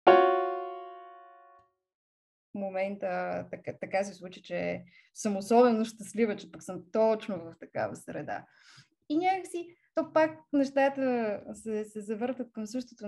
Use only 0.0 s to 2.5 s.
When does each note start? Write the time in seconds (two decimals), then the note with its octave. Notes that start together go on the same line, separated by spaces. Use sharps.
0.07 F4 F#4 C#5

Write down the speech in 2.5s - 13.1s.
момента така, така се случи, че съм особено щастлива, че пък съм точно в такава среда. И някакси то пак нещата се, се завъртат към същото